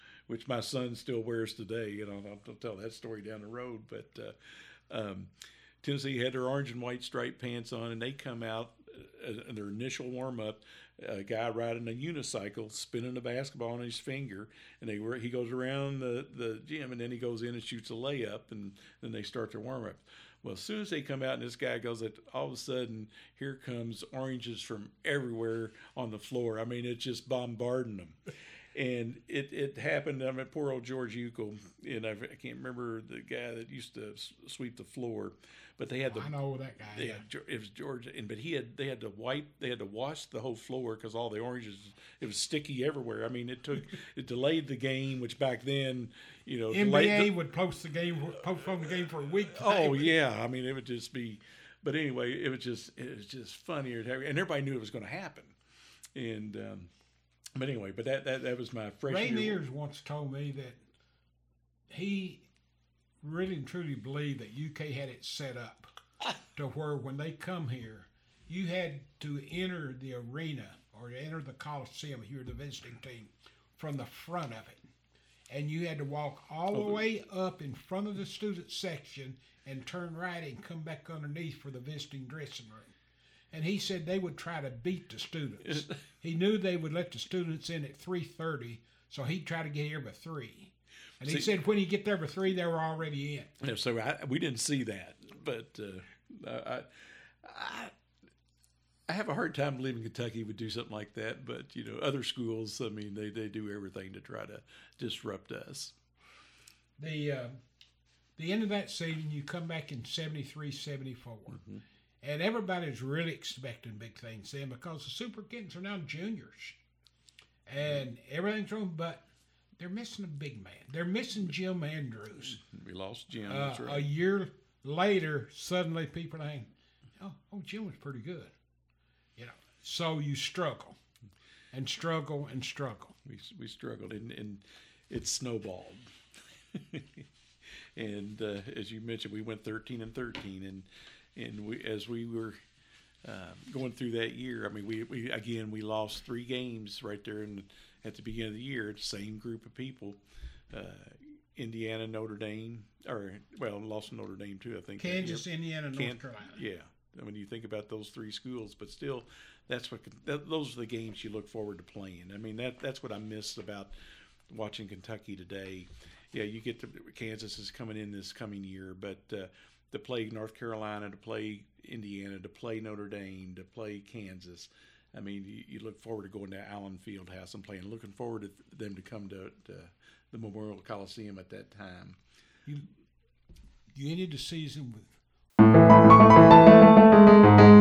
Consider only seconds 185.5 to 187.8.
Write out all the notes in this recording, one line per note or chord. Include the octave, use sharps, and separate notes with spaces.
A2
E3
A3 B5
A2
C#6
A3
B5
E3
E3 A5
A3
A3
A3
G#3
G#3
G#2
G#3